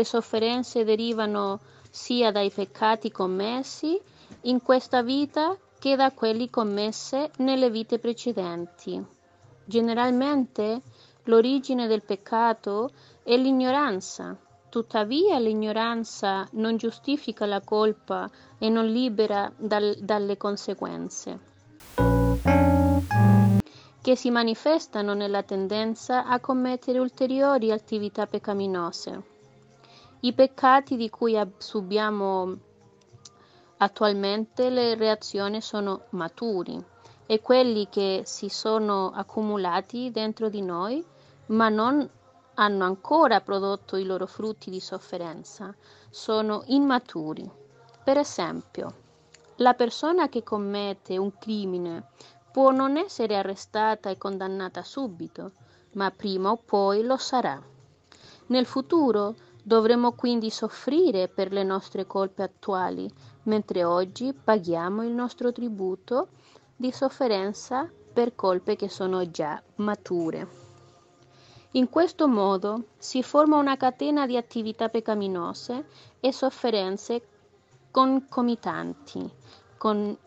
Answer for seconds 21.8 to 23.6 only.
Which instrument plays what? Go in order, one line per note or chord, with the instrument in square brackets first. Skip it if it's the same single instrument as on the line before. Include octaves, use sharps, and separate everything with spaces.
[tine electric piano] A#1 C#4 B4
F2 C#4 D4
[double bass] A2 G3 [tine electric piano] G#5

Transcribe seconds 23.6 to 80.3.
che si manifestano nella tendenza a commettere ulteriori attività peccaminose. I peccati di cui subiamo attualmente le reazioni sono maturi e quelli che si sono accumulati dentro di noi ma non hanno ancora prodotto i loro frutti di sofferenza, sono immaturi. Per esempio, la persona che commette un crimine può non essere arrestata e condannata subito, ma prima o poi lo sarà. Nel futuro dovremo quindi soffrire per le nostre colpe attuali, mentre oggi paghiamo il nostro tributo di sofferenza per colpe che sono già mature. In questo modo si forma una catena di attività peccaminose e sofferenze concomitanti con,